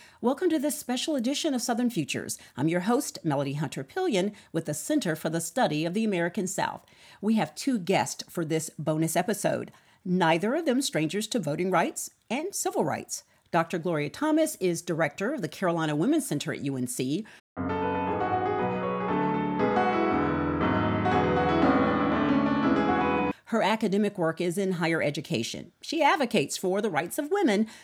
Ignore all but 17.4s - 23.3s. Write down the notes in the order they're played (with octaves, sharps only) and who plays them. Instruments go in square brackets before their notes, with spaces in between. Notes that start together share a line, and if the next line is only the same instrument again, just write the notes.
[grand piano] F#1 F#2 C#3
A4
B4
A4
A1 G#2 E3 G#4
F#4
F#4
G#4
B1 B2 F#3 B3 B4
B4
C#5
G#4
D2 D3 F#3 A3 A4
A4
B1 B2 G#3 B3 G#4
F#4
E4
E1 E2 D3
G#1 G#2 F#3 A3
F#4
E2 D3 F#3 B3 G#4
G#4
F#4
E4
A1 A2 G#3 B3 C#4
C#4
D4
E4
D2 D3 A3 D4
C#4
D4
E2 C#3 G#3 E4
G#4
F#4
B4
D3 F#3 B3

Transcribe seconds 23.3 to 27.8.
Her academic work is in higher education. She advocates for the rights of women,